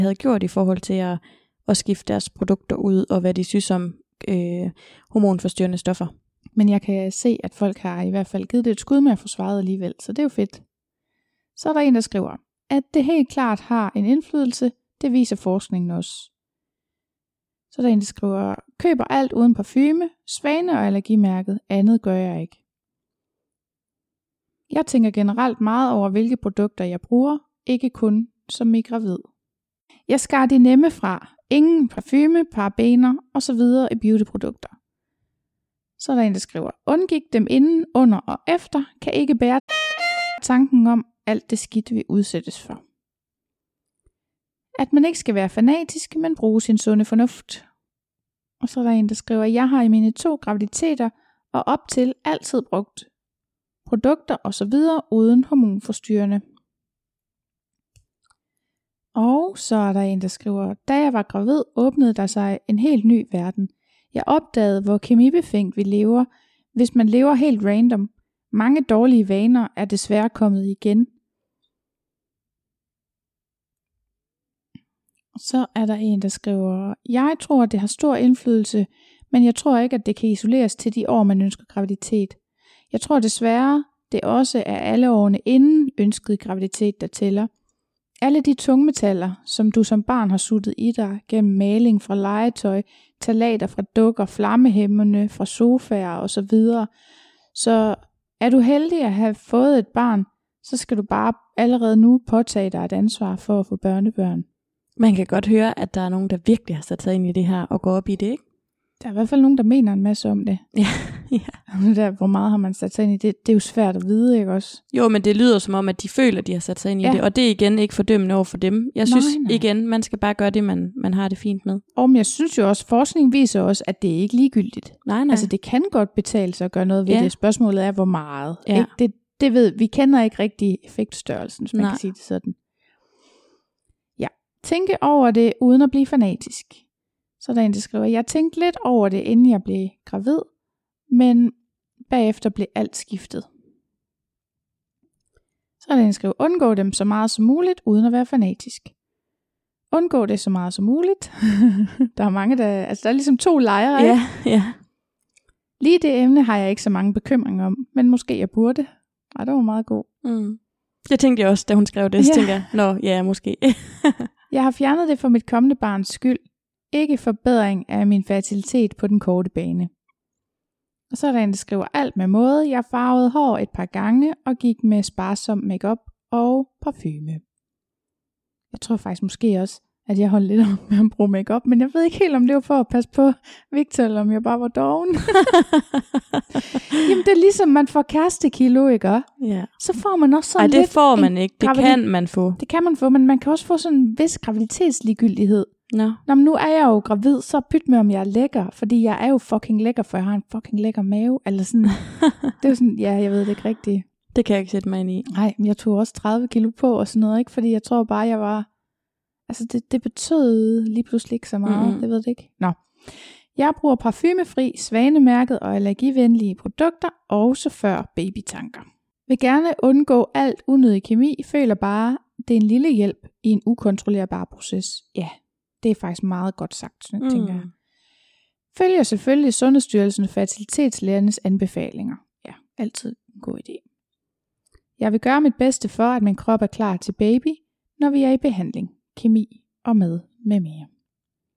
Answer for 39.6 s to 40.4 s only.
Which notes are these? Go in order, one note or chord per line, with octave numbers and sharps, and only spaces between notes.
D#5
F5